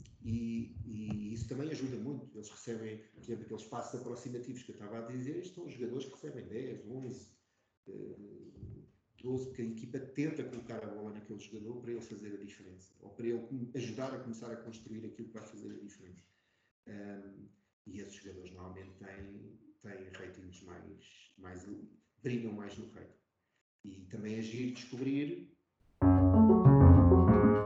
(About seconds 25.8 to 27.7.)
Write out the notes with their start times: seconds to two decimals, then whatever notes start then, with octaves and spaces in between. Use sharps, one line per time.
26.02 F#2
26.18 F#2
26.34 A3
26.49 F#3
26.65 C#3
26.80 F2
26.96 F2
27.11 F#3
27.28 G#2
27.43 G#3